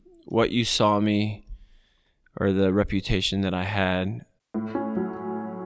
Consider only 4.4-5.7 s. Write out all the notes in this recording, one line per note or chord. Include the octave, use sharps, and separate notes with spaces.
A2
C#4
F#3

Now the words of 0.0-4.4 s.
what you saw me or the reputation that I had